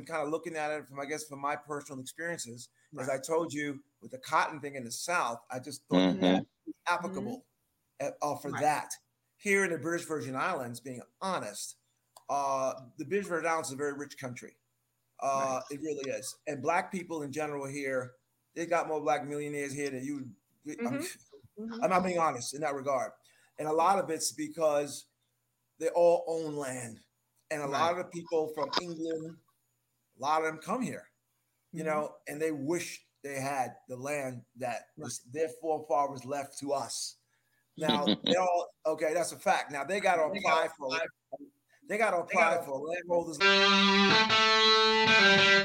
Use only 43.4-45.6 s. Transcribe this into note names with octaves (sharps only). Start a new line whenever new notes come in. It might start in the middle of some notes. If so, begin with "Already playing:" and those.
Already playing: G3
A3
A3
A3
G3
G3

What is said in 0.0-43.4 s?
kind of looking at it from, I guess, from my personal experiences. As I told you, with the cotton thing in the South, I just thought Mhm. that was applicable uh, uh, for Right. that. Here in the British Virgin Islands, being honest, uh, the British Virgin Islands is a very rich country. Uh, It really is. And black people in general here, they got more black millionaires here than you. I'm, Mhm. I'm not being honest in that regard. And a lot of it's because they all own land. And a lot of the people from England, a lot of them come here, you know, and they wish they had the land that was their forefathers left to us. Now they all okay, that's a fact. Now they got to apply for apply they got to apply gotta- for a landholder's